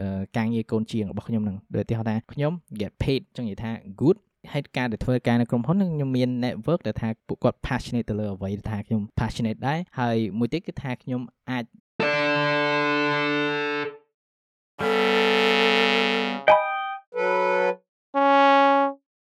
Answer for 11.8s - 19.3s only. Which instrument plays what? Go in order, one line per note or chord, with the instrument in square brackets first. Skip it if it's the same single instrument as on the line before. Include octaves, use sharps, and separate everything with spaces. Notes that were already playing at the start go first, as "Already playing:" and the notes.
[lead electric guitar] A4 D5
[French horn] C#3 [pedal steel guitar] G3 B3 [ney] A4
[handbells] D#5 G#5 B5 [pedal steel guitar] G5 D#6
[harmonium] F#3 A4 B4
[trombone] C#4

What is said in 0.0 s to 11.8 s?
ការងារកូនជាងរបស់ខ្ញុំហ្នឹងដូចឧទាហរណ៍ថាខ្ញុំ get paid ចឹងនិយាយថា good ហើយការដែលធ្វើការនៅក្រុមហ៊ុននឹងខ្ញុំមាន network ដែលថាពួកគាត់ passionate ទៅលើអ្វីដែលថាខ្ញុំ passionate ដែរហើយមួយទៀតគឺថាខ្ញុំ អាច